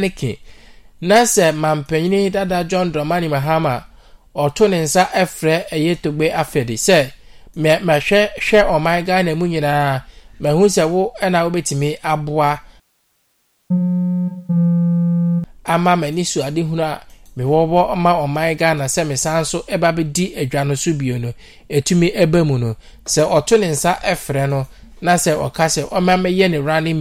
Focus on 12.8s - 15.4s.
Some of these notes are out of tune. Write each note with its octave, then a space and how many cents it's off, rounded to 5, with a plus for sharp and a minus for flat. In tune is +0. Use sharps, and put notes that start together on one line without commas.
F3 +45
F3 -30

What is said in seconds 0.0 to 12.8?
ne ke. Na sɛ mampanyin dada john dramani mahama ɔto ne nsa ɛfrɛ ɛyɛ togbe afɛde sɛ mɛ mɛhwɛ hwɛ ɔman ghana mu nyinaa. Mɛhu sɛ wo ɛna wobɛtumi aboa